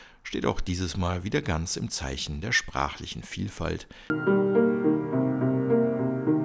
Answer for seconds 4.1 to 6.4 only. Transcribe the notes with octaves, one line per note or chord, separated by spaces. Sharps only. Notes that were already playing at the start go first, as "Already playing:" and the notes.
Already playing: D#3 F6
G3
A#3
D#3
C3
C3
A#3
C3
D#3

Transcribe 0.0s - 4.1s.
steht auch dieses Mal wieder ganz im Zeichen der sprachlichen Vielfalt,